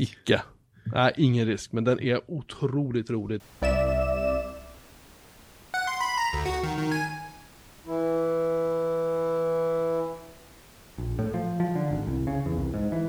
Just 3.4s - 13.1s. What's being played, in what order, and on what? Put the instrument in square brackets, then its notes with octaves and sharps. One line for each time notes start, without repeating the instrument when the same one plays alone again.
[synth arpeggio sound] C2 D5 E5 E7
[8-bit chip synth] F#5
C6
B5
A#5
D2
F#4
D#3
D#3
G#5
[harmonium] E3 E4
[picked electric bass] A#1
A2
F3
F3
D3
G#1
C2
C#3
E2
C2
G#2
E3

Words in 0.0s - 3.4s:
Icke. Nej, ingen risk. Men den är otroligt rolig.